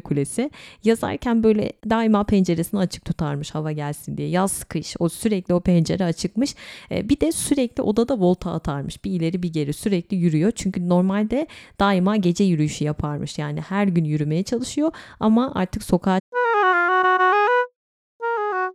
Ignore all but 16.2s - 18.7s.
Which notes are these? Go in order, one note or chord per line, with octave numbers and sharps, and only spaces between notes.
B4
A#4
G#4
F#4
F4
F#4
F#4
F#4
G#4
B4
A#4
G#4
F#4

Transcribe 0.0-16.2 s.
kulesi. Yazarken böyle daima penceresini açık tutarmış hava gelsin diye. Yaz kış o sürekli o pencere açıkmış. E, bir de sürekli odada volta atarmış. Bir ileri bir geri sürekli yürüyor. Çünkü normalde daima gece yürüyüşü yaparmış. Yani her gün yürümeye çalışıyor ama artık sokağa